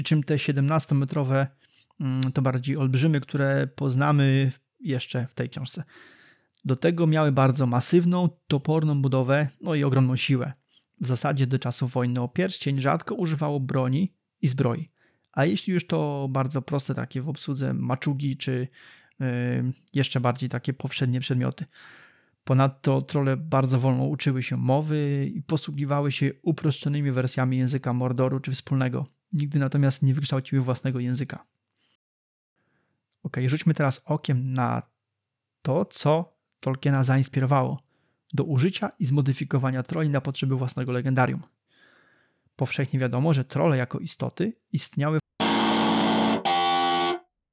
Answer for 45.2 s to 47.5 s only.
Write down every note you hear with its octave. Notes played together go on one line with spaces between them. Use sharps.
F#2 A2
F4 G5